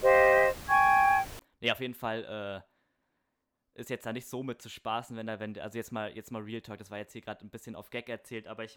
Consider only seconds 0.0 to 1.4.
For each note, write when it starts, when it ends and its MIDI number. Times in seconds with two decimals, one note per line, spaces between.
0.03 0.49 67
0.03 0.49 72
0.03 0.49 75
0.03 0.49 77
0.69 1.18 79
0.69 1.18 80
0.69 1.18 85
0.69 1.18 92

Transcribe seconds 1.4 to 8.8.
Nee, auf jeden Fall, äh, ist jetzt da nicht so mit zu spaßen, wenn da, wenn, also jetzt mal, jetzt mal Real Talk, das war jetzt hier gerade ein bisschen auf Gag erzählt, aber ich